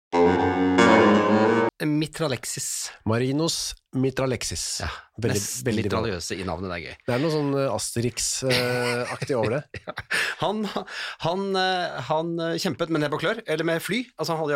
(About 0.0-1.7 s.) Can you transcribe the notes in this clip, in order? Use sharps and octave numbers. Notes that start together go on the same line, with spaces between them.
F2
F#2
F#2
A#2
A2
G#2
G#2
A2
A#2